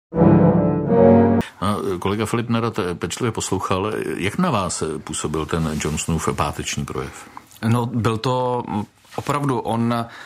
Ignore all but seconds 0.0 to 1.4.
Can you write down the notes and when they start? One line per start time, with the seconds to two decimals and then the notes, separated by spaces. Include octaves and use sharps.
0.15 C#2 G#2 D3 E3 F3 G3
0.51 D3
0.87 G2 C#3 F#3 A#3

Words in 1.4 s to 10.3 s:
A kolega Filip Nerad pečlivě poslouchal. Jak na vás působil ten Johnsonův páteční projev? No, byl to opravdu, on